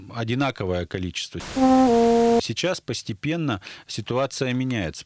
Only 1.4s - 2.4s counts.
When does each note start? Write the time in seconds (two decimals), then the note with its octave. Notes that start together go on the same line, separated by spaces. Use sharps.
1.57 C4
1.88 A#3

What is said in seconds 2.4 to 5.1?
Сейчас постепенно ситуация меняется.